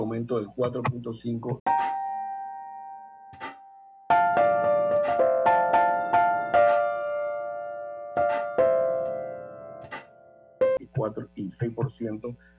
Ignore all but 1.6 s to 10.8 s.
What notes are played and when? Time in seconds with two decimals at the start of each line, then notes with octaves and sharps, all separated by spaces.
1.66 G5 A#5
4.10 F5 A5
4.37 D5 F5
4.64 D5
4.91 D5
5.08 F5
5.19 C5 E5
5.46 F5 A5
5.73 F5 A5
6.13 F5 A5
6.54 D5 F5
8.17 D5 F5
8.58 C5 E5
10.61 C5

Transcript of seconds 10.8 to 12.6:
y 4 y 6%